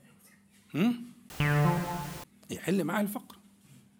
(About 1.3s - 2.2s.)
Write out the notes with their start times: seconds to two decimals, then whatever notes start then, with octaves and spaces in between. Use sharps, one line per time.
1.40 D3
1.65 F3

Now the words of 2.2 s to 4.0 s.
يحل معاه الفقر.